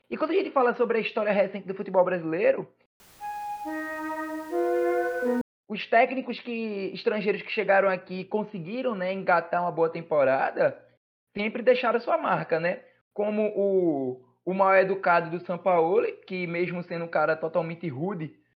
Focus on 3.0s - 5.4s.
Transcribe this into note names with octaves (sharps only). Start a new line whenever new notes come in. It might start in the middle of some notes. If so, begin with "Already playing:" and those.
G#5
D#4
F4 B4
B3 A#4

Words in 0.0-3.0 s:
E quando a gente fala sobre a história recente do futebol brasileiro,